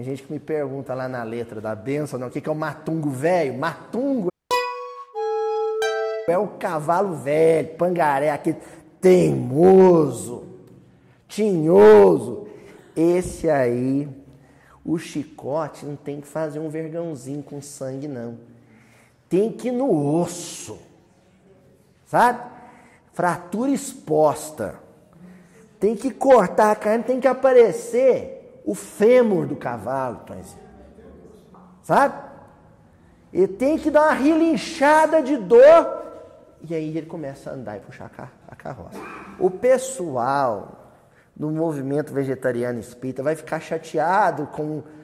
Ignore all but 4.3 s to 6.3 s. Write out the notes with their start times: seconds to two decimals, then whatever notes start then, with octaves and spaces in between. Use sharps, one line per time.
4.51 B4 C#6 D#7
5.15 A4 G#5
5.82 E5 G5